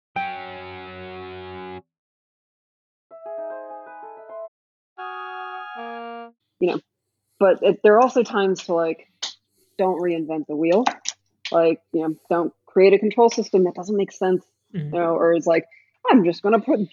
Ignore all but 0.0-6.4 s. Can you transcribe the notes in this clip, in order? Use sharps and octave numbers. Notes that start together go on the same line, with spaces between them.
F#3 C#4 G5
E5
G#4
D#4
C5
G#5
B4
A4
E5
C6
F#4 F#5 G#5 D#6 F6
A#3